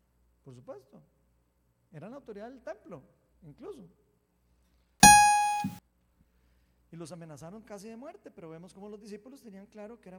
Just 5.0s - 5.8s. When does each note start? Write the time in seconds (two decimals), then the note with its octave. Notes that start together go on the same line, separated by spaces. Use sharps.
5.03 G#5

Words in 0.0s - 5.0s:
Por supuesto. Eran la autoridad del templo, incluso.